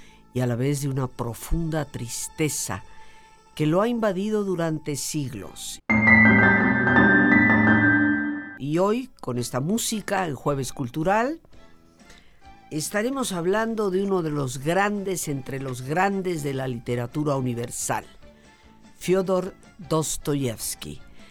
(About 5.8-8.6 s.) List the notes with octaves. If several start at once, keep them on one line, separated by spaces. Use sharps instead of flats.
A2 C7
B6
G3 C4 G6
G6
A6
B2 G6
G6
G3 B3 D4 A6
A2 B6
A6
D4 G6